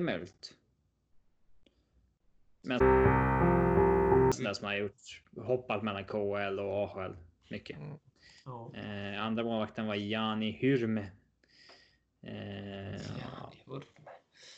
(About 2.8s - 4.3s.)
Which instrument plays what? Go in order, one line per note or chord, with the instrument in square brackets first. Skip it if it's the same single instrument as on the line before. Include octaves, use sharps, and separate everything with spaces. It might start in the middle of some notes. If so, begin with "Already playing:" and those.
Already playing: [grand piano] C2 C3
C2
F3
C2
C3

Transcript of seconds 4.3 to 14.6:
sån där som har gjort hoppat mellan KHL och AHL mycket. Ja. Eh, andra målvakten var Jani Hyrme. Eh, Ja, Vurme.